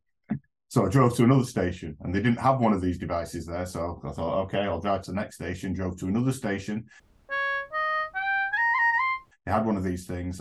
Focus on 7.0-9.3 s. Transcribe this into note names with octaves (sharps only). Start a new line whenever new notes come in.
C#5
D#5
G5
G#5
A#5
C6
A#5
A#5
C6